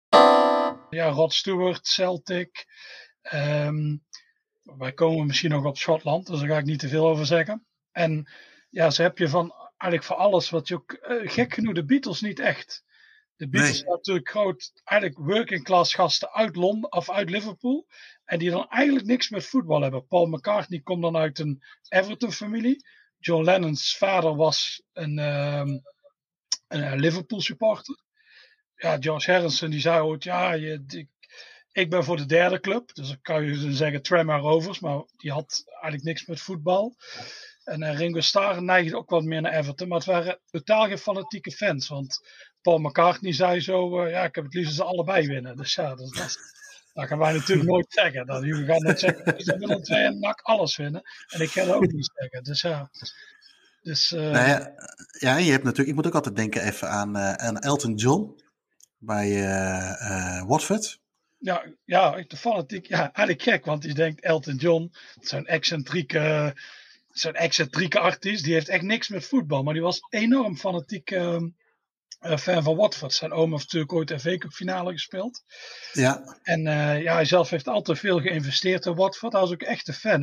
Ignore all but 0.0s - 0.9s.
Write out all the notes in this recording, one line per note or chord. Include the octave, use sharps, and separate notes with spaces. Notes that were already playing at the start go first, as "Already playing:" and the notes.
B3 C4 D4 E4